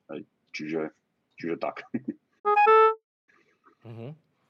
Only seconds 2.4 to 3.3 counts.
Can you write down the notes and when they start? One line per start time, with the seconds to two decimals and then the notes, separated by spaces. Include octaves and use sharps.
2.46 G#4
2.56 G#5
2.67 A4